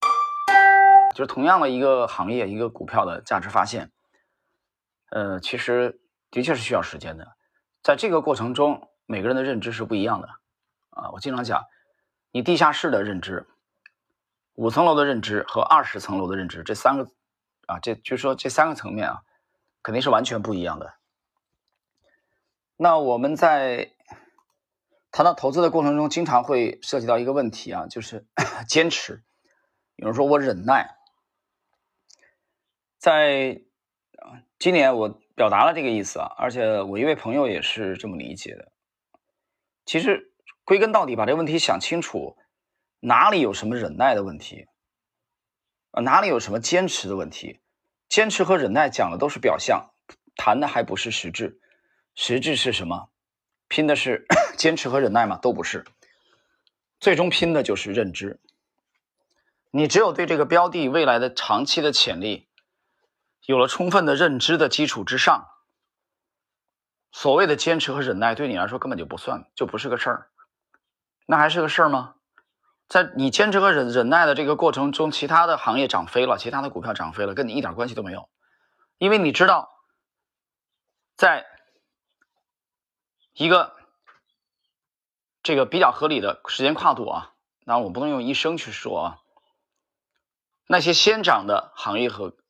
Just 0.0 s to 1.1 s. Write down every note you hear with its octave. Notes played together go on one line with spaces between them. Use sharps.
D6
G4